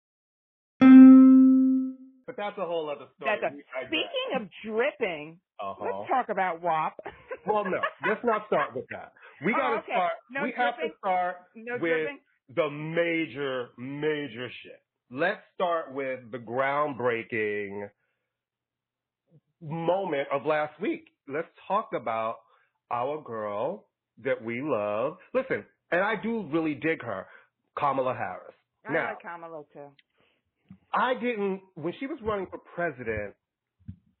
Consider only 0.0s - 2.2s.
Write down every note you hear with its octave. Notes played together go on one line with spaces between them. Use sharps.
C4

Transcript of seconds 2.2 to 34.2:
But that's a whole other story. that's a, speaking of dripping, Uh-huh. let's talk about WAP. Well, no, let's not start with that. We Oh, gotta okay. start. No we have to start No with dripping? the major, major shit. Let's start with the groundbreaking moment of last week. Let's talk about our girl that we love. Listen, and I do really dig her, Kamala Harris. I now, like Kamala too. I didn't when she was running for president.